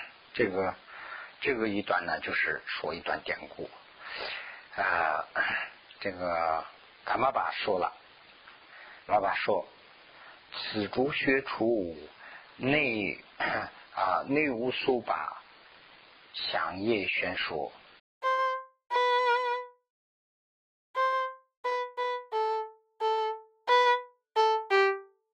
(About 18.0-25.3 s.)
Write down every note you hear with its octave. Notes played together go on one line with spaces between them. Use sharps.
C5
B4
C5
B4
B4
A4
A4
B4
A4
G4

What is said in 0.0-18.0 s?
这个这个一段呢，就是说一段典故啊。这个他妈爸说了，爸爸说：“此诸学处内啊内无所把，响业宣说。